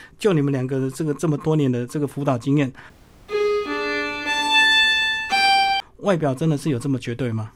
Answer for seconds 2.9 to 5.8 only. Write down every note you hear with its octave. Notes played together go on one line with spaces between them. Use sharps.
G#4
D4
A5
G5